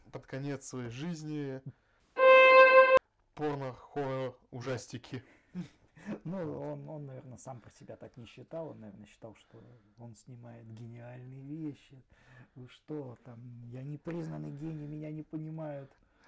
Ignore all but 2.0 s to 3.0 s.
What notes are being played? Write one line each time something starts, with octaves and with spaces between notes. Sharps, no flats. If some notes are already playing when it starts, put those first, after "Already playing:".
C5